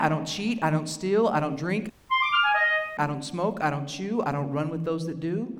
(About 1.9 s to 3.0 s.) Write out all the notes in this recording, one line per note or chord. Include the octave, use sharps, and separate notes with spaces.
C6
D6
F6
G#5
D#5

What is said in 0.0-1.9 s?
I don't cheat. I don't steal. I don't drink.